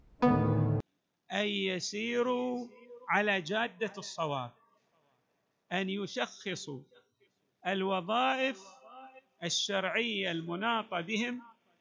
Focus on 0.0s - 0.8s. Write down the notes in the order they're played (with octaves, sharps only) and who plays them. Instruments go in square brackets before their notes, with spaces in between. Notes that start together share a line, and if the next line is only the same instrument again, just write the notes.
[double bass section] D2 A2 D#3 [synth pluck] B3